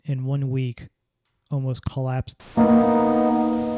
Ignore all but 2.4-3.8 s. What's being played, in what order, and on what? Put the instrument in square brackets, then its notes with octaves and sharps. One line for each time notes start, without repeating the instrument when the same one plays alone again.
[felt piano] A#3 [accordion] B3 D#4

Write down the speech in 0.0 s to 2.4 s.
in one week almost collapsed